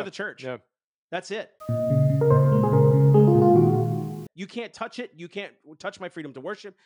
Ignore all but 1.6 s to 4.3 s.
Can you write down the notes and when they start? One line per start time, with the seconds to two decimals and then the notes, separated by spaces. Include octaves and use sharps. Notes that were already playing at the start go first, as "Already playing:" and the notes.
Already playing: D#5
1.69 A#2
1.90 C#3
2.10 C#3
2.21 A#4
2.30 A#2 C5
2.52 G#3
2.64 G#4
2.72 C#3 A#4
2.93 C#3
3.14 G#3 G#4
3.28 F4
3.35 A#2
3.42 F4
3.55 D#3 F#4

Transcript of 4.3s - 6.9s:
You can't touch it. You can't touch my freedom to worship.